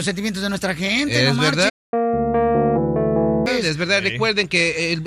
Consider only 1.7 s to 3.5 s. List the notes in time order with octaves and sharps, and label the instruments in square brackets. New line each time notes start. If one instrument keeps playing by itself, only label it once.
[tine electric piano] A#3
D2
A#3
D2
E3
A3
E3